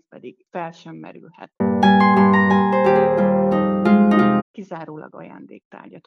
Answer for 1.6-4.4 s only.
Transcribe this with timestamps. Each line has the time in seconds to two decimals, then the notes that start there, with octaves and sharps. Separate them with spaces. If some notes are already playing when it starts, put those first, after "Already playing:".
Already playing: G2 A#2
1.83 G3 G#5
2.00 C6
2.16 G2 C6
2.33 A#5
2.50 G3 G#5
2.72 C5
2.84 D#2 G4
2.96 G#4
3.17 G3 F4
3.51 F2 D#4
3.85 G#3 F4
4.11 D#4
4.19 C3 F4